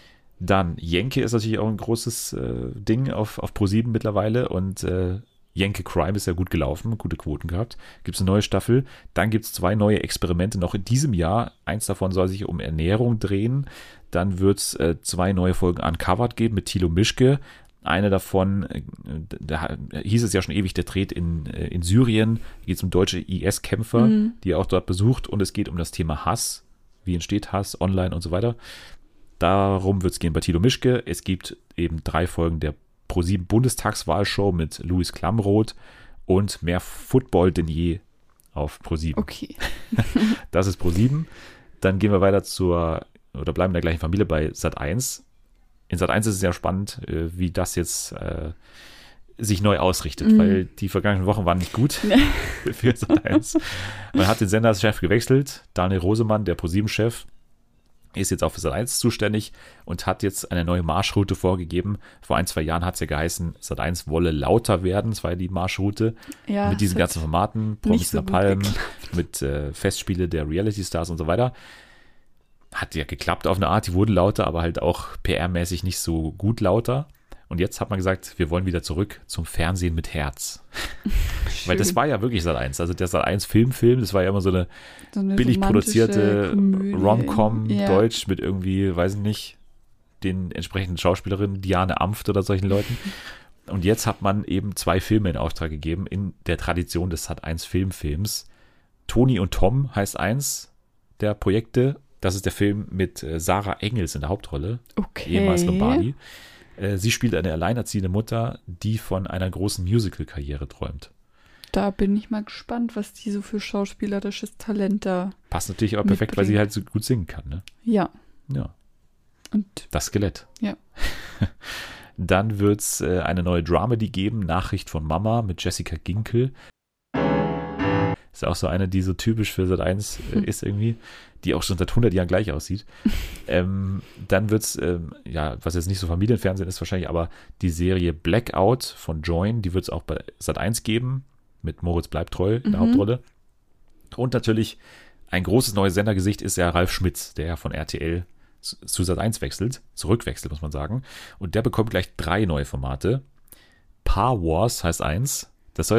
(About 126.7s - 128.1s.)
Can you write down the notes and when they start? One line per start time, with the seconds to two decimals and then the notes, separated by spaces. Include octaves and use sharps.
127.14 D2 C3 E3 G#3 C#4
127.78 A1 G2 E3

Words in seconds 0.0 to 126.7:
Dann, Jenke ist natürlich auch ein großes äh, Ding auf, auf Pro7 mittlerweile und äh, Jenke Crime ist ja gut gelaufen, gute Quoten gehabt. Gibt es eine neue Staffel. Dann gibt es zwei neue Experimente noch in diesem Jahr. Eins davon soll sich um Ernährung drehen. Dann wird es äh, zwei neue Folgen Uncovered geben mit Thilo Mischke. Eine davon, äh, da hieß es ja schon ewig, der dreht in, äh, in Syrien. Da geht es um deutsche IS-Kämpfer, die er auch dort besucht. Und es geht um das Thema Hass. Wie entsteht Hass online und so weiter. Darum wird es gehen bei Tilo Mischke. Es gibt eben drei Folgen der Pro7 Bundestagswahlshow mit Louis Klamroth und mehr Football denn je auf Pro7. Okay. Das ist Pro7. Dann gehen wir weiter zur, oder bleiben in der gleichen Familie bei Sat1. In Sat1 ist es sehr spannend, äh, wie das jetzt äh, sich neu ausrichtet, Mhm. weil die vergangenen Wochen waren nicht gut für Sat1. Man hat den Senderchef gewechselt. Daniel Rosemann, der Pro7-Chef, ist jetzt auch für Sat1 zuständig und hat jetzt eine neue Marschroute vorgegeben. Vor ein, zwei Jahren hat es ja geheißen, Sat1 wolle lauter werden. Das war ja die Marschroute Ja, mit diesen ganzen Formaten, Promis so in der gut Palm, geklappt. mit äh, Festspiele der Reality Stars und so weiter. Hat ja geklappt auf eine Art, die wurden lauter, aber halt auch PR-mäßig nicht so gut lauter. Und jetzt hat man gesagt, wir wollen wieder zurück zum Fernsehen mit Herz. Weil das war ja wirklich Sat 1. Also der Sat 1 Filmfilm, das war ja immer so eine So eine billig produzierte. Rom-Com Ja. Deutsch mit irgendwie, weiß ich nicht, den entsprechenden Schauspielerinnen, Diane Amft oder solchen Leuten. Und jetzt hat man eben zwei Filme in Auftrag gegeben in der Tradition des Sat 1 Filmfilms. Toni und Tom heißt eins der Projekte. Das ist der Film mit äh, Sarah Engels in der Hauptrolle, Okay. ehemals Lombardi. Äh, Sie spielt eine alleinerziehende Mutter, die von einer großen Musical-Karriere träumt. Da bin ich mal gespannt, was die so für schauspielerisches Talent da. Passt natürlich aber perfekt, weil sie halt so gut singen kann. Ne? Ja. Ja, Und das Skelett. Ja. Dann wird es äh, eine neue Dramedy geben, Nachricht von Mama mit Jessica Ginkel.